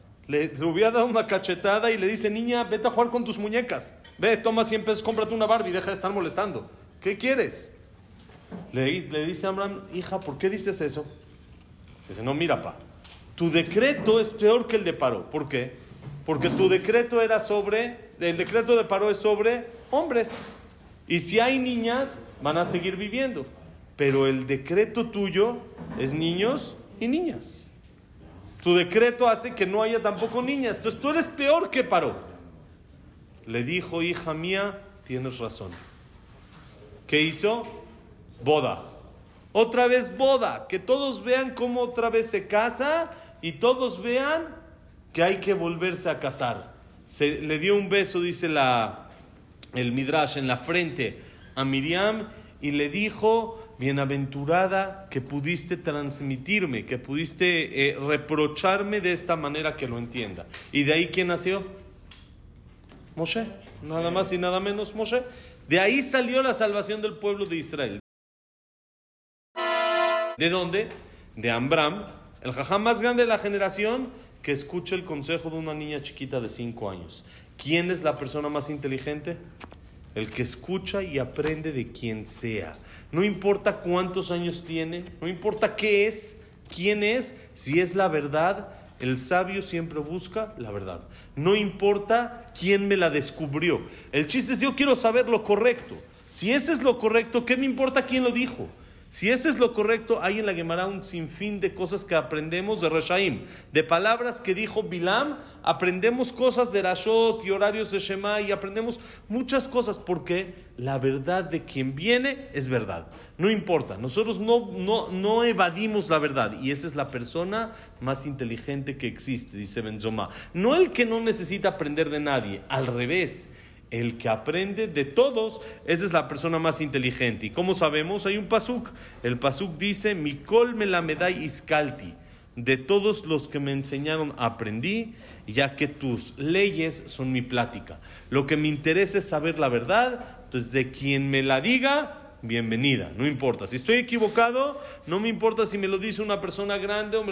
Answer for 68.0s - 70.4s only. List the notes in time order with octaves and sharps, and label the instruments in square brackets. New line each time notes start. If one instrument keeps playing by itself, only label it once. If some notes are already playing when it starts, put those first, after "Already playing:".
[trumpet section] A3 B3 F4 [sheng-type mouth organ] E5 B5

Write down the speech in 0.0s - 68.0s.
Le, le hubiera dado una cachetada y le dice, niña, vete a jugar con tus muñecas. Ve, toma 100 pesos, cómprate una Barbie, deja de estar molestando. ¿Qué quieres? Le, dice a Abraham, hija, ¿por qué dices eso? Dice, no, mira, pa, tu decreto es peor que el de Paró. ¿Por qué? Porque tu decreto era sobre, el decreto de Paró es sobre hombres. Y si hay niñas, van a seguir viviendo. Pero el decreto tuyo es niños y niñas. Tu decreto hace que no haya tampoco niñas. Entonces tú eres peor que Paró. Le dijo, hija mía, tienes razón. ¿Qué hizo? Boda. Otra vez boda. Que todos vean cómo otra vez se casa y todos vean que hay que volverse a casar. Se, le dio un beso, dice la, el Midrash, en la frente a Miriam y le dijo, bienaventurada que pudiste transmitirme, que pudiste eh, reprocharme de esta manera que lo entienda. ¿Y de ahí quién nació? Moshe, nada más y nada menos Moshe. De ahí salió la salvación del pueblo de Israel.